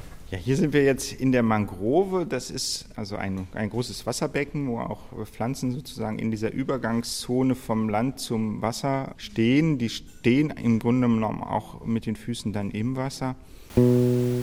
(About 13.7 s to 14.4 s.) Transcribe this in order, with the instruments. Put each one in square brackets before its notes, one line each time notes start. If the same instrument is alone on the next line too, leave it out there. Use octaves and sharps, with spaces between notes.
[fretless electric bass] B2